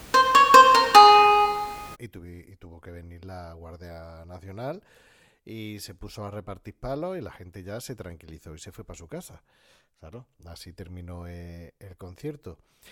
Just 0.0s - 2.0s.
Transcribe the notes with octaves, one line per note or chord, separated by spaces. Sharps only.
C5
C#5
C5
A#4
G#4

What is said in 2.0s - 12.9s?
Y, tuvi- y tuvo que venir la Guardia Nacional y se puso a repartir palos y la gente ya se tranquilizó y se fue para su casa. Claro, así terminó eh, el concierto.